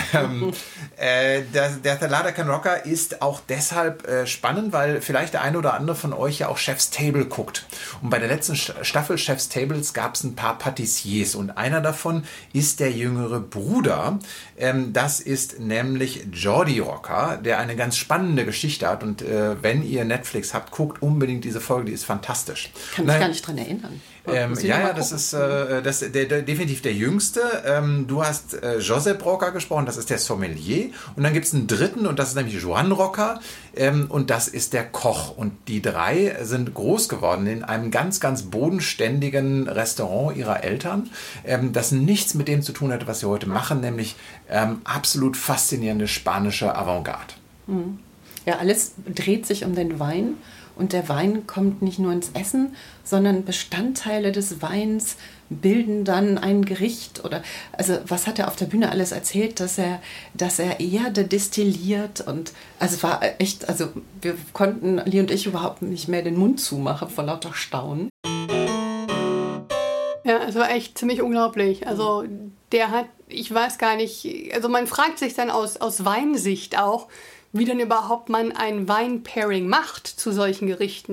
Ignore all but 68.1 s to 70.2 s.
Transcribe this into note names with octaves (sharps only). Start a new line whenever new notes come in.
E3 A4
B2 E3 G#3
A3 A#4
D2 F#3 G#3
C4 C#5 D5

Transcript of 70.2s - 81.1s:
Ja, es war echt ziemlich unglaublich. Also der hat, ich weiß gar nicht, also man fragt sich dann aus, aus Weinsicht auch, wie denn überhaupt man ein Wein-Pairing macht zu solchen Gerichten.